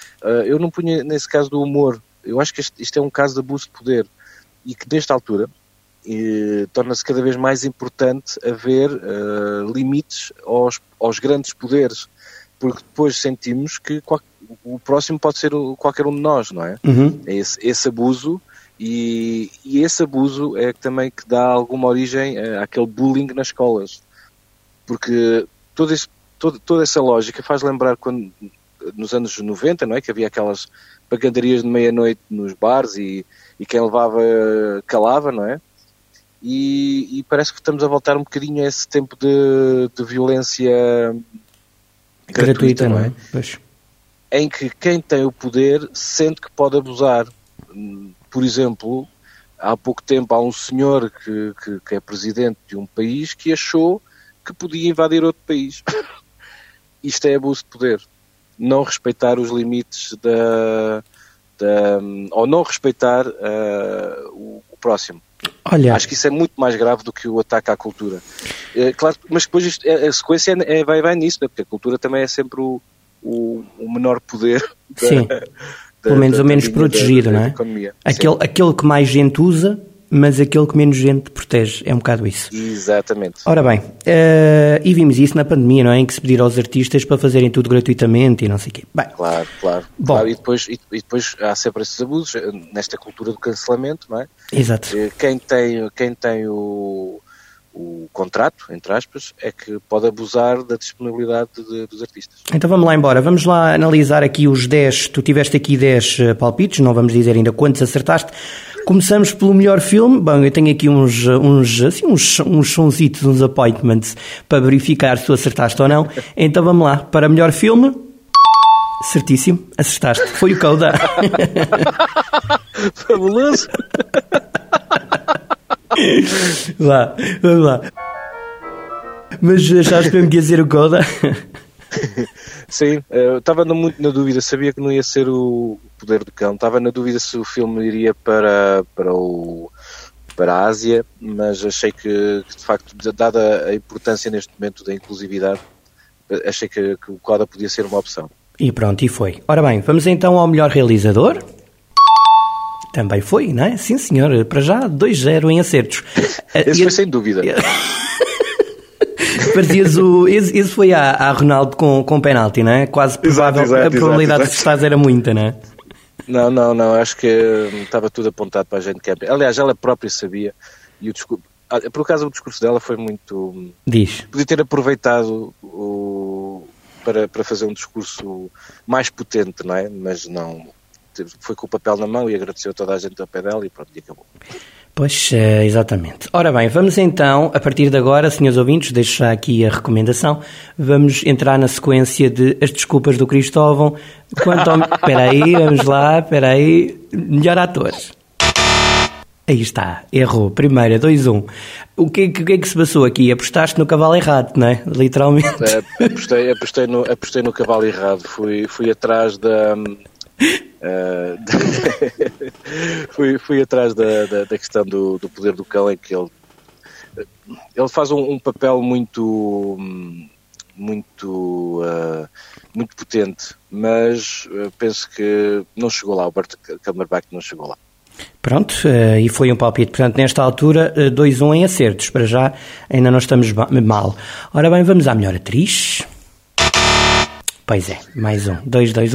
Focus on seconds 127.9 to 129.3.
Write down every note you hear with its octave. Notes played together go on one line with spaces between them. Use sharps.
C5 F5 F#5 A5 C#6
C#5 D#5 F5 F#5 G#5 A5
A#4
C#2 A#2 D#3 E4
F4 D5 E5 D6 E6
F3 A#3 C4 D#4 E6